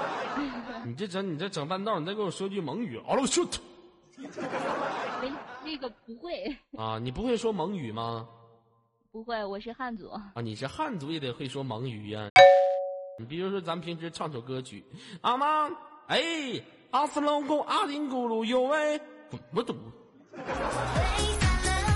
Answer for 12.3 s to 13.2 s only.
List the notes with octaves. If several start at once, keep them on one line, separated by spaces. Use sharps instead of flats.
C#5 F#5